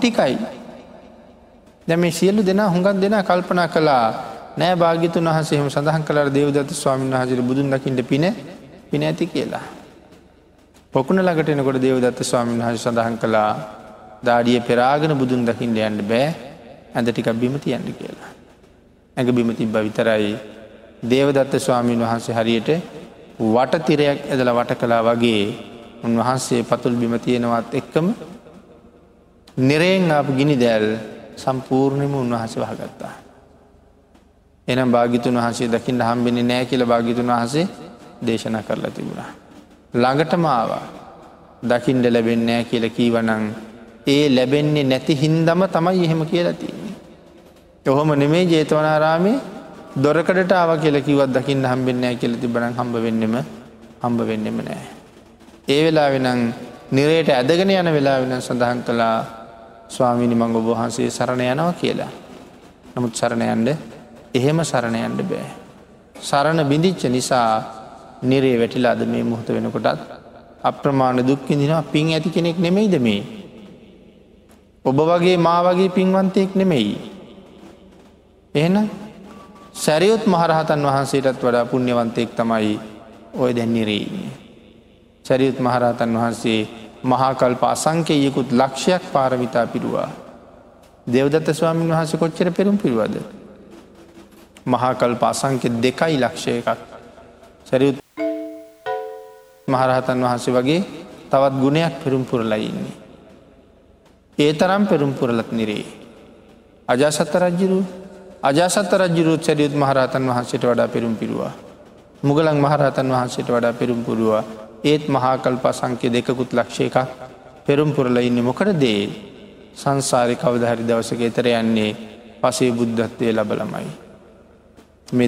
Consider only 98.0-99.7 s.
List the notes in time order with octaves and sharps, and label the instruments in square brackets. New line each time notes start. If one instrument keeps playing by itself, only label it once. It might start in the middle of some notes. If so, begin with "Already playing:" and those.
[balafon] D#4 A4 E5
A4 C5 F#5 B5